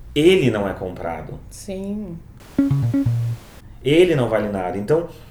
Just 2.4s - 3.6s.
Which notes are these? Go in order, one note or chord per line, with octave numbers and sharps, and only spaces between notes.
C#4
C#3
A#2
C#4
A#2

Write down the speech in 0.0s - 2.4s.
ele não é comprado Sim.